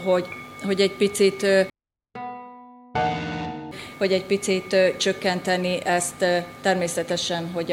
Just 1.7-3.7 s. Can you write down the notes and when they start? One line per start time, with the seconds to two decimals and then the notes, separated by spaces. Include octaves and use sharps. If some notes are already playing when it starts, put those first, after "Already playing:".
2.15 B3
2.95 E2 D3 A#3 D#4 F#5 A5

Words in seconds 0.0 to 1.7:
hogy hogy egy picit,